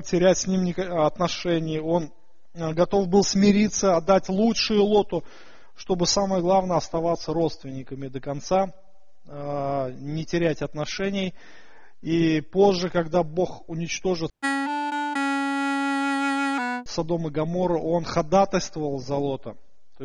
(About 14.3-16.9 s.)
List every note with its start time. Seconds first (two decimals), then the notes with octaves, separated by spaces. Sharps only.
14.43 C#4
14.67 D4
14.92 D4
15.15 C#4
16.58 B3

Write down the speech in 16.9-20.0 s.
Содом и Гамору, он ходатайствовал за Лота. То